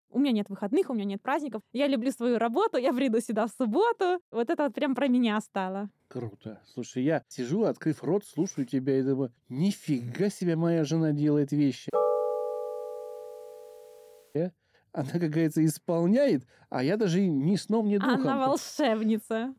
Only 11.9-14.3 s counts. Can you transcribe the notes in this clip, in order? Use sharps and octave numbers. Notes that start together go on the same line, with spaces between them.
A4 B4 D5 G#5 D6